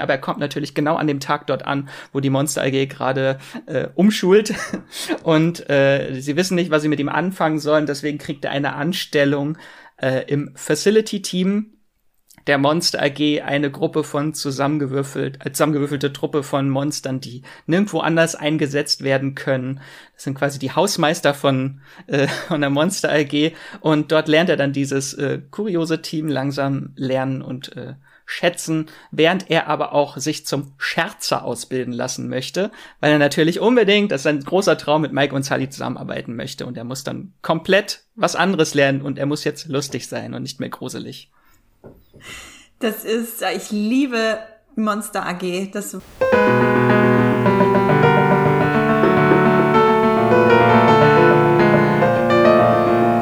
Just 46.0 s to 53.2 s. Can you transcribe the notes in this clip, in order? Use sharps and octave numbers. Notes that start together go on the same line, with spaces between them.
C5
G#3 B4
B2
G#3
B2
G#3
B2
B2
B2
G3
G3
G3
D3
D3 A#4
G3
G3
D3
D3
A3
A3
F#3
D3
F#3
A3
F#3
A3 A4
A3
A3
A#2
F3 B4
A#2 A#4
A#2
A3 A4
D3 A4
D3
F3 B4
D3
F3
G#3
D3
F3
A#2 C5
A#2
F3 D5
A3 D#5
A#2
A#2
A#2
A#2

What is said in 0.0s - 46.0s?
aber er kommt natürlich genau an dem Tag dort an, wo die Monster AG gerade äh, umschult. Und sie wissen nicht, was sie mit ihm anfangen sollen, deswegen kriegt er eine Anstellung im Facility-Team der Monster AG eine Gruppe von zusammengewürfelt, äh, zusammengewürfelte Truppe von Monstern, die nirgendwo anders eingesetzt werden können. Das sind quasi die Hausmeister von, äh, von der Monster AG und dort lernt er dann dieses äh, kuriose Team langsam lernen und äh, schätzen, während er aber auch sich zum Scherzer ausbilden lassen möchte, weil er natürlich unbedingt, das ist ein großer Traum, mit Mike und Sally zusammenarbeiten möchte und er muss dann komplett was anderes lernen und er muss jetzt lustig sein und nicht mehr gruselig. Das ist, ich liebe Monster AG. Das